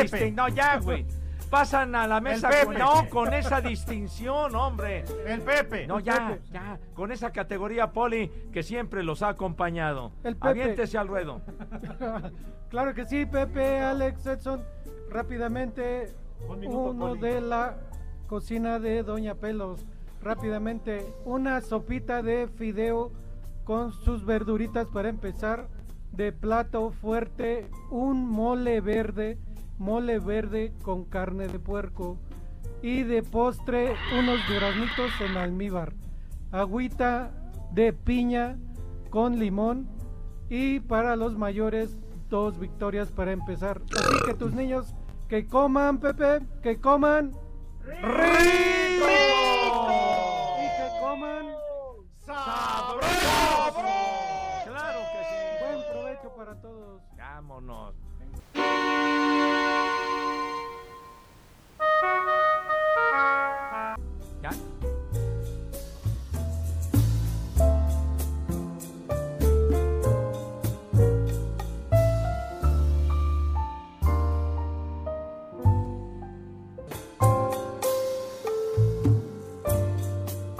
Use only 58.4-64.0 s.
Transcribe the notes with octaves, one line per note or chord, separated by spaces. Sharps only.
D4 F#4 A#4 C6
D#5
F#4
D#5
D#5
A#4
C#4
A3